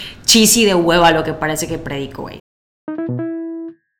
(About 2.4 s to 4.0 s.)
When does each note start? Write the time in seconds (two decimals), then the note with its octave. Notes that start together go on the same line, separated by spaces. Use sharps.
2.88 D#4
2.98 E4
3.09 B2
3.19 E4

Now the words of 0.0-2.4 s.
cheesy de hueva lo que parece que predico, güey.